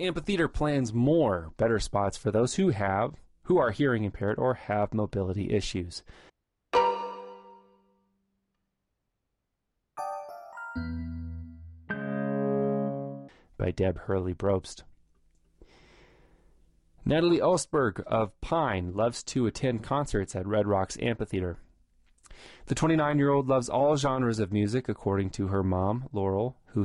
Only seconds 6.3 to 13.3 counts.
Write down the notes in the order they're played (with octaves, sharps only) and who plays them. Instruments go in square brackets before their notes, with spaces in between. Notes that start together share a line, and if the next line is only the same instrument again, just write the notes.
[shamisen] G3 B4 A#5
[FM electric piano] D5 F#5 G5 A5 D6 D#6
E5 F5
A#5 B5 F6
E2 B3
[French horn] C#3 [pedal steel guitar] G#3 G6